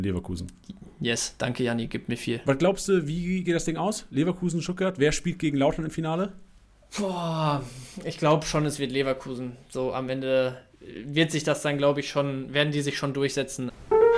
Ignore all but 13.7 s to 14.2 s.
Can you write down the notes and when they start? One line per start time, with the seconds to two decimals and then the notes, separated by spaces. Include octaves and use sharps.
13.91 A4
14.01 A#4